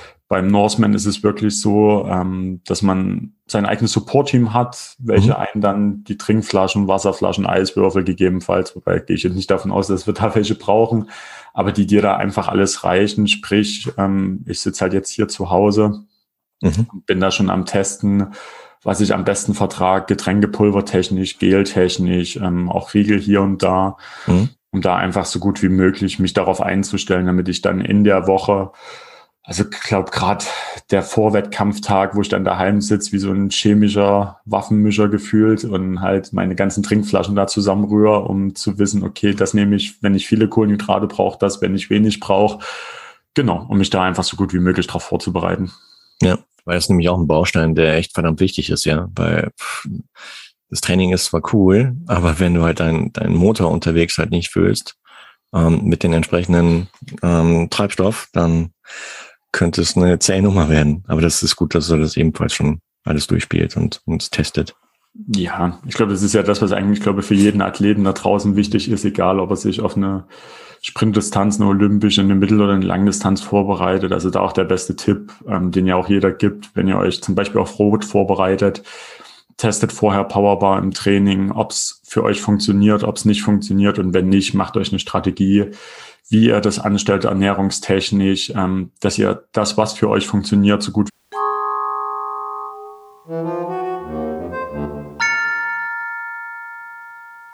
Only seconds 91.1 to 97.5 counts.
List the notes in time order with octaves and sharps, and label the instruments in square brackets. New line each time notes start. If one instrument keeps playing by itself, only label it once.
[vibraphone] G#4 G5 A5 C6 C#6 D#6
[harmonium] E3
F3
F#4
F#4
D#2
F2
C5
D2
[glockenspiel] A#5 F6 A6 C#7